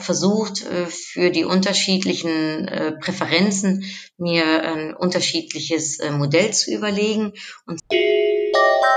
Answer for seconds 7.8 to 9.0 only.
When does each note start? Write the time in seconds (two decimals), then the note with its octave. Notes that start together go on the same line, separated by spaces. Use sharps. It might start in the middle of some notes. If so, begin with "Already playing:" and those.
7.90 F4 F#4 G#4 E5
8.54 C#5 D#5 E5 G5 D6 A#6
8.82 D5 G5 C6 E6 G6 A#6